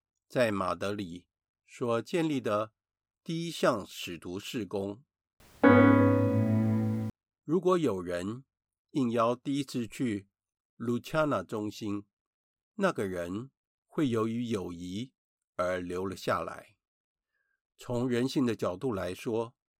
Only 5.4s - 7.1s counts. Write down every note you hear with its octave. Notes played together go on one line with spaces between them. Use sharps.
G#2 B3 C#4
A2